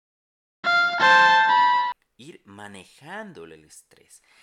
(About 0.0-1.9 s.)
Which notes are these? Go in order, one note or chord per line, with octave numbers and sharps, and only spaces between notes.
F5
C5 A5
B5